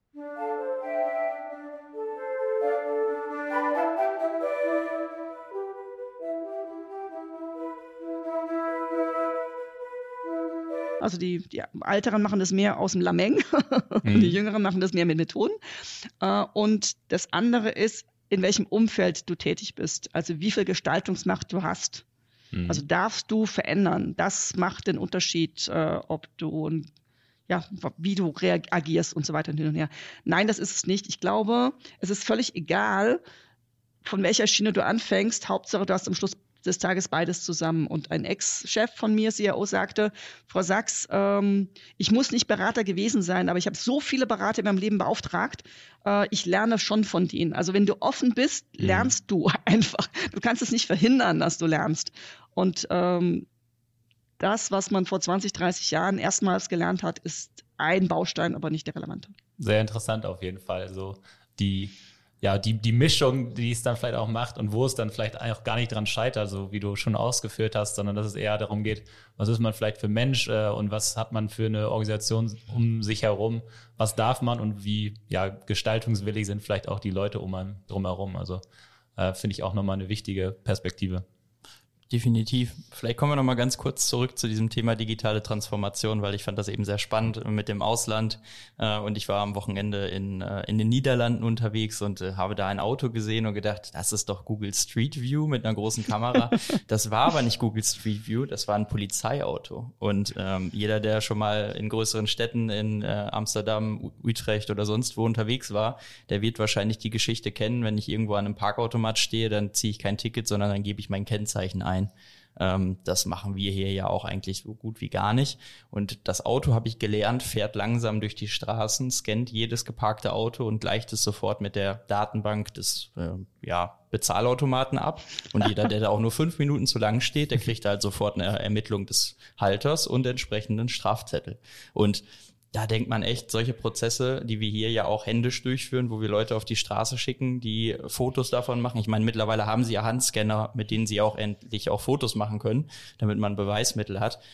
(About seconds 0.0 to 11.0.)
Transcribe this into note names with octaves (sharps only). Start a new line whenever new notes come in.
D4
A4 F5 A5
C5
D4 E5 G5
D4
D4
D4
D4
A4
C5
A4
D4 D5 F5
A4
D4
D4
B4 G5 B5
E4 F5 A5
G4 E5 G5
E4 E5
B4 D5
E4
E4
E4
B4
G4
B4
B4
E4 E5
G4
E5
E4
G4
E4
E4
B4
B4
E4
E4
E4
B4
E4
B4
B4
B4
B4
B4
E4
E4
B4 D5